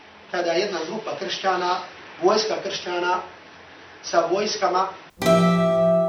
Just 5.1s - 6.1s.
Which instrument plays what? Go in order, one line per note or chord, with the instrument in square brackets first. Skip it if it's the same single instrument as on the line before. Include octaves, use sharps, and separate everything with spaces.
[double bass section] F3 [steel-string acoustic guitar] G4 E5